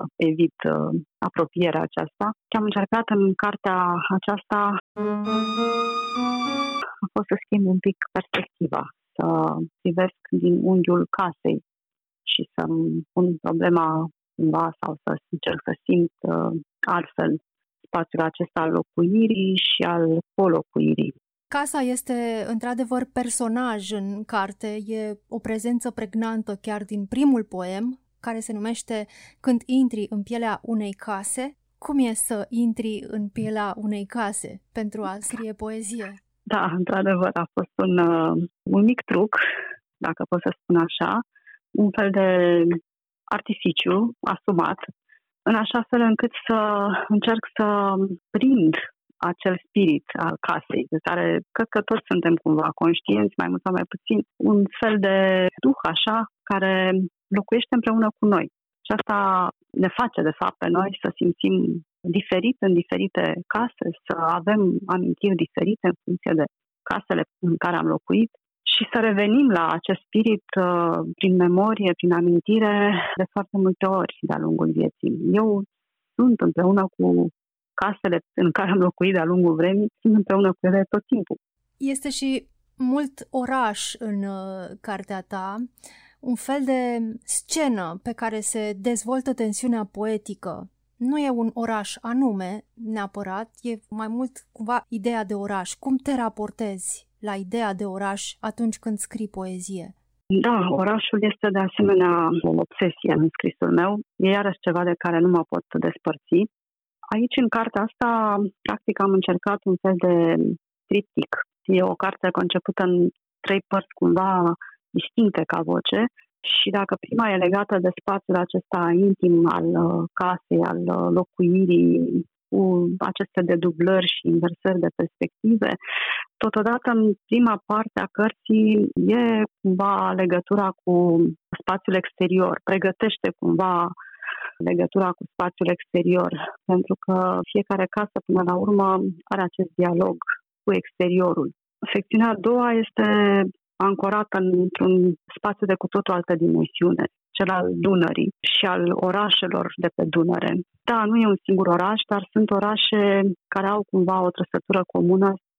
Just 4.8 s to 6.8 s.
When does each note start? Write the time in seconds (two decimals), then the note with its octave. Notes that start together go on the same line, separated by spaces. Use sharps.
4.97 G#3
5.26 A3 D#6
5.56 A#3
6.15 B3 D6
6.45 C#4